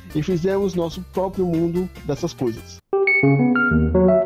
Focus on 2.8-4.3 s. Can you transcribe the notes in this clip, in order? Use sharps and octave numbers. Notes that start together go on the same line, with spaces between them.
G4
C#7
C#3
B3
F6
D#2
F#3
E5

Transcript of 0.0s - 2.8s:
e fizemos nosso próprio mundo dessas coisas.